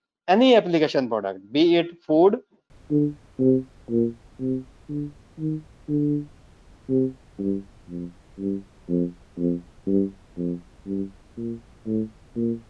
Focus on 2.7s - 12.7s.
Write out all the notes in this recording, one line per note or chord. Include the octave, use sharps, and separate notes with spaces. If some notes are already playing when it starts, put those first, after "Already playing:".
D3
C3
A#2
C3
D3
D#3
D3
C3
G2
F2
G2
F2
F2
G2
F2
G2
A#2
A2
A#2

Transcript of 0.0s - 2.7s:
Any application product be it food